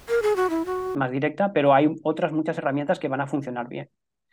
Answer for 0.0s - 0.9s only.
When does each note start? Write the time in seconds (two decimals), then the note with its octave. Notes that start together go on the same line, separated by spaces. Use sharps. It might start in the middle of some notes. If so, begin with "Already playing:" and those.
0.09 A#4
0.22 G#4
0.36 F#4
0.50 E4
0.66 F#4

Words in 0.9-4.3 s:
más directa, pero hay otras muchas herramientas que van a funcionar bien.